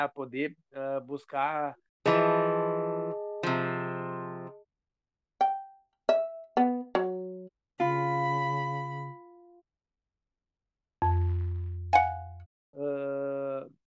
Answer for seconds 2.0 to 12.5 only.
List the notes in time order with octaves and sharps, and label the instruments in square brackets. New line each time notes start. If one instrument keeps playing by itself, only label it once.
[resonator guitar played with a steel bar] E3 F3 [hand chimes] G#4 D#5 A5
[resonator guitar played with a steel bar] C3 F3
[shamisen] G5
E5
B3
F#3
[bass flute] C#3 [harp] F4 [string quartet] B5
[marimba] F2
[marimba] F5 [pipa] F#5 G#5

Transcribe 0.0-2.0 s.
A poder uh, buscar